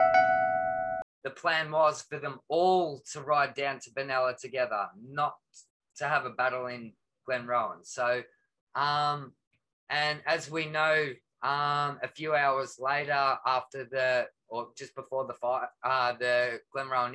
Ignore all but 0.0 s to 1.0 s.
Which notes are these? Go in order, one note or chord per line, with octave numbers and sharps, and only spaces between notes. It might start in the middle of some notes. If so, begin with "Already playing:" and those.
Already playing: E5 F#5
F#5